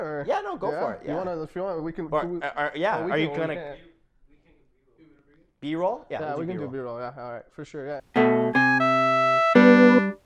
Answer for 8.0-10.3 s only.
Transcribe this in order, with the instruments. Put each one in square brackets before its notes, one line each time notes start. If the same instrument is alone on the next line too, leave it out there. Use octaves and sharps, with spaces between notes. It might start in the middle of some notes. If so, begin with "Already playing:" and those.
[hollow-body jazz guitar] B2 A3
[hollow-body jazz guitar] C3 [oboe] G#5
[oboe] E5
[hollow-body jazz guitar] G3 [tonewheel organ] B3 [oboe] D4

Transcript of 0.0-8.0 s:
Or Yeah, no, go for it, You yeah. want to? If you want, we can. Or, we, are- yeah, oh, we are you can- we gonna can- B-roll? Yeah, Yeah, we can do B-roll. B-roll. Yeah, all right, for sure. Yeah.